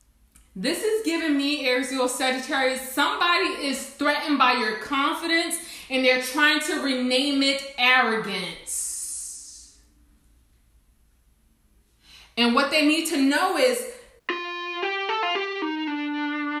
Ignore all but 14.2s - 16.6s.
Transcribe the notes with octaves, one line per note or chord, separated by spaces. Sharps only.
F4
G4
A4
F4
G4
D#4
D4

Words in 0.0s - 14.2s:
this is giving me, Aries, or Sagittarius, somebody is threatened by your confidence and they're trying to rename it arrogance. And what they need to know is